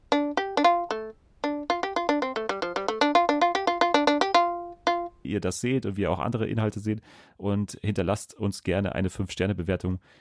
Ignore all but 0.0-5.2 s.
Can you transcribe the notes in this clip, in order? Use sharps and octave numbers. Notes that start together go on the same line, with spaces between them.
D4
G4
D4
F4
A3
D4
F4
G4
F4
D4
C4
A3
G3
F3
G3
A3
D4
F4
D4
F4
G4
F4
F4
D4
D4
G4
F4
F4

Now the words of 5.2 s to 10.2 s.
ihr das seht und wie ihr auch andere Inhalte seht und hinterlasst uns gerne eine 5-Sterne-Bewertung